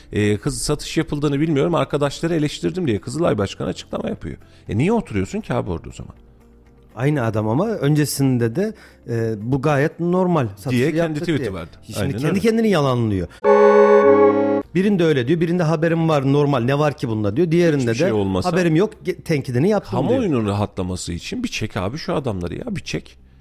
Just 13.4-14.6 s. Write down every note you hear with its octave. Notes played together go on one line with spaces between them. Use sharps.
G#3 G#4 B4 C#5 A5
G#2 C#4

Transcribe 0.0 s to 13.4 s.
e, kız satış yapıldığını bilmiyorum. Arkadaşları eleştirdim diye Kızılay Başkanı açıklama yapıyor. E niye oturuyorsun ki abi orada o zaman? Aynı adam ama öncesinde de e, bu gayet normal. Satışı Diye kendi tweet'i diye. vardı. Şimdi Aynen kendi öyle. kendini yalanlıyor.